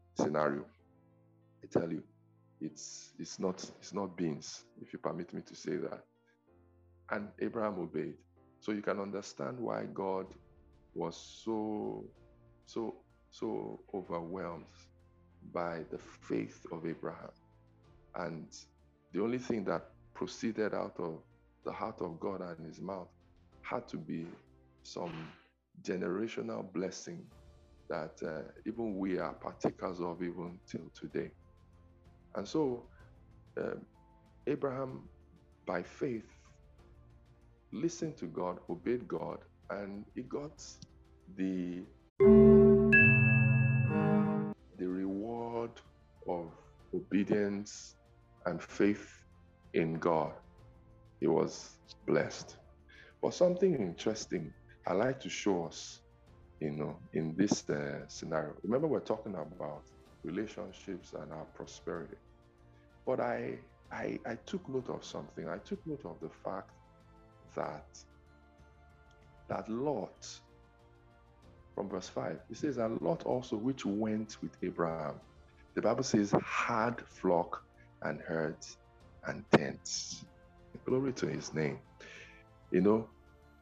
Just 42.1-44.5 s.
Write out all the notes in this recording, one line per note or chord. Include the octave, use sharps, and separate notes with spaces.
C#2 A3 G4
A2 C3 G#6 E7
D#3 G#3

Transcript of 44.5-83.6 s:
the reward of obedience and faith in God. He was blessed. But something interesting I like to show us, you know, in this uh, scenario. Remember, we're talking about relationships and our prosperity. But I, I, I took note of something. I took note of the fact that that Lot from verse 5. It says, a Lot also, which went with Abraham, the Bible says, had flock and herds and tents. Glory to his name. You know,